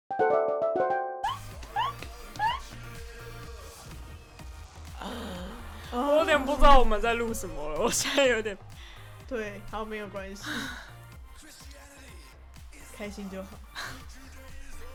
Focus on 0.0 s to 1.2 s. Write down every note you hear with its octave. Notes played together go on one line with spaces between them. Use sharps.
G5
F#4 A4 C5 F#5
D5
E5
D5
E5
F#4 C5 F#5
G5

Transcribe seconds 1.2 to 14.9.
啊！我有点不知道我们在录什么了，我现在有点对，好没有关系，开心就好。